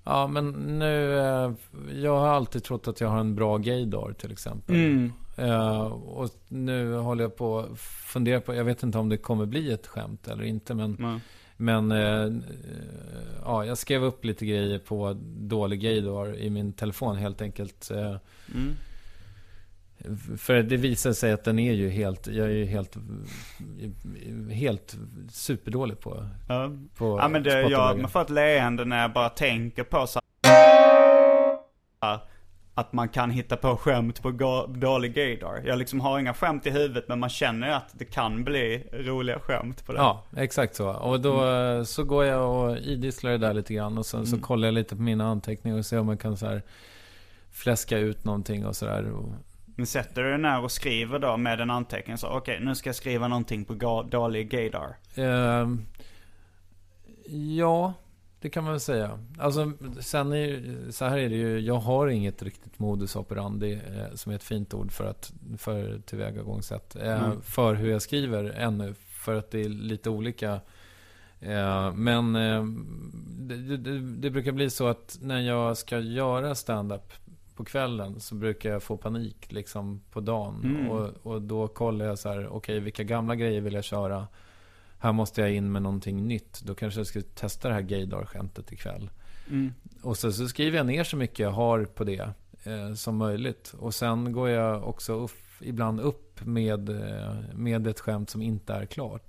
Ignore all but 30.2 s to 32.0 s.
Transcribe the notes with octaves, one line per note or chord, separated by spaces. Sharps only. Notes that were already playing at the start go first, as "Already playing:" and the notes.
C4 C#4 D#4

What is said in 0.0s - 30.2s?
Ja men nu... Eh, jag har alltid trott att jag har en bra gaydar till exempel. Mm. Eh, och nu håller jag på att fundera på, jag vet inte om det kommer bli ett skämt eller inte, men, Mm. men eh, ja, jag skrev upp lite grejer på dålig gaydar i min telefon helt enkelt. Eh, Mm. För det visar sig att den är ju helt, jag är ju helt, helt superdålig på, Ja. på Ja men det, jag, man får ett leende när jag bara tänker på så